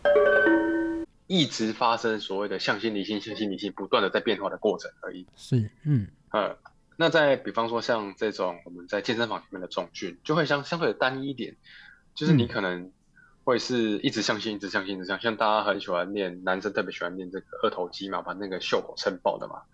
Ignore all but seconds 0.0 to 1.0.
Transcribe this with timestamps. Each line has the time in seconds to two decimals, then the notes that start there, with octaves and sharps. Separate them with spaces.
0.05 D5
0.16 G#4
0.26 C#5
0.36 C#5
0.46 E4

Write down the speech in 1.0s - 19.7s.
一直发生所谓的向心离心、向心离心不断的在变化的过程而已。是，嗯呃，那在比方说像这种我们在健身房里面的重训，就会相相对的单一一点，就是你可能。会是一直向心，一直向心，一直向心。像大家很喜欢练，男生特别喜欢练这个二头肌嘛，把那个袖口撑爆的嘛。